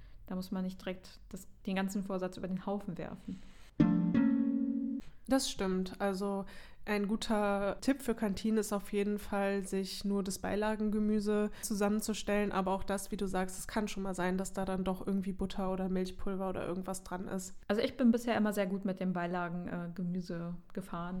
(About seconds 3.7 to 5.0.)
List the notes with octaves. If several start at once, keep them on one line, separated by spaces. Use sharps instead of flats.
F3 G3 A3 D4
A3 A#3 C4 C#4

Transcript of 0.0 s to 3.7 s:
Da muss man nicht direkt das, den ganzen Vorsatz über den Haufen werfen.